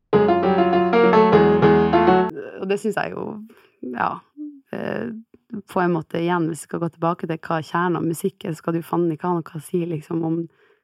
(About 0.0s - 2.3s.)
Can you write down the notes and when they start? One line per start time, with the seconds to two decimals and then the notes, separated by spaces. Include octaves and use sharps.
0.13 F#2 G#3 G#4
0.28 F4
0.42 F#3 G3 G4
0.58 F4
0.73 F#3 F4
0.93 A#3 A#4
1.03 F#3
1.13 A3 A4
1.32 E2 G#3 G#4
1.62 E2 G#3 G#4
1.93 A3 F4
2.07 F#3 F#4